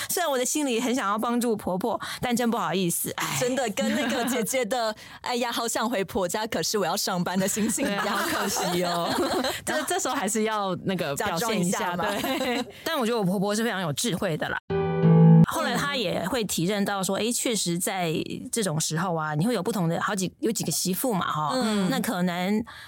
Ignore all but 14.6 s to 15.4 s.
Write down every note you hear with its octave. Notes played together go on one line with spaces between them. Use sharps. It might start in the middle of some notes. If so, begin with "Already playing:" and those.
E2 G4 B4
E3 A3